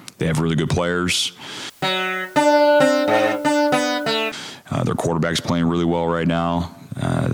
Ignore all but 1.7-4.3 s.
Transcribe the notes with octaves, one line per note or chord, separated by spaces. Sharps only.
F#3
D4
C4
G#2
D4
B3
A3